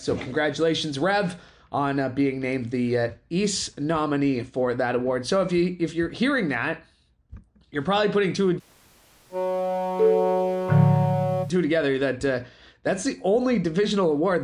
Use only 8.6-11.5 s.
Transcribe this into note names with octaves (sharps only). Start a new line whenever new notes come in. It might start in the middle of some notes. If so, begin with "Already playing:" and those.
F#3
A4
A2 D3 F3